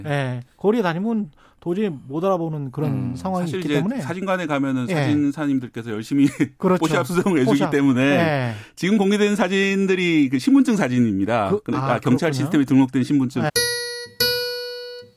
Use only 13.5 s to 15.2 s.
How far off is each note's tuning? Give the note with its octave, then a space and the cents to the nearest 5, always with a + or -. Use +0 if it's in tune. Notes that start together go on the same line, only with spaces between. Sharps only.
B4 -45
B4 -20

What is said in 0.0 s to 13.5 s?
예. 거리에 다니면 도저히 못 알아보는 그런 음, 상황이 있기 때문에 사진관에 가면은 예. 사진사님들께서 열심히 그렇죠. 포샵 수정을 해주기 포샵. 때문에 예. 지금 공개된 사진들이 그 신분증 사진입니다. 그- 그러니까 아, 경찰 그렇군요. 시스템에 등록된 신분증 네.